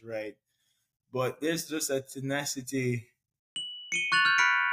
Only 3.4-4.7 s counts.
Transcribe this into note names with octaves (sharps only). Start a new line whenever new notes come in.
F#7
C#7 D#7 G7
C#6 F#6 A6 F7 F#7
F6 G6
B5 F6 F#6 B6 C#7 D7